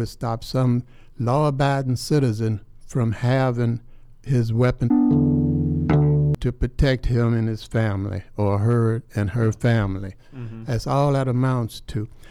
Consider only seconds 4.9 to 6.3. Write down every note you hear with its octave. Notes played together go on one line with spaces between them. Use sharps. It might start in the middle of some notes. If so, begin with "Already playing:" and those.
Already playing: B3 D4
E2 D3
D2 D3